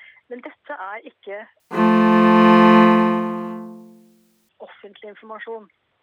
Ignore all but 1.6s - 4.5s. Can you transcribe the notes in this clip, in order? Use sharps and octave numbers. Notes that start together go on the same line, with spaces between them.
F3 A3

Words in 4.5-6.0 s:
offentlig informasjon.